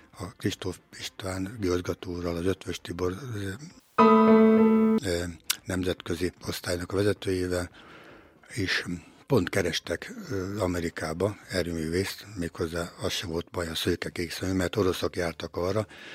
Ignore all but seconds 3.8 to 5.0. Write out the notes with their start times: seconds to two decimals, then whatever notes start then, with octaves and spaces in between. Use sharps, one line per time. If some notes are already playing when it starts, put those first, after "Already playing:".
3.98 A3 B5 D#6
4.27 A3
4.57 A3